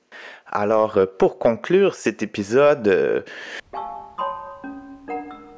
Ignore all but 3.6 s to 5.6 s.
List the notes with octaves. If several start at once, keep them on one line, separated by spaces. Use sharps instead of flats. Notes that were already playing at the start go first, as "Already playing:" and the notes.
G4 F5 G#5 A5 C#6 E6
C#5 G5 A5 B5 C6 D#6
C#4
D4 A#4 F#5 A#5
E6